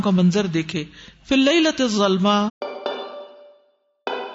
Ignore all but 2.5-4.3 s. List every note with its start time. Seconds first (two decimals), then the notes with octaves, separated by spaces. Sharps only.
2.62 D5
2.86 D5
4.07 B4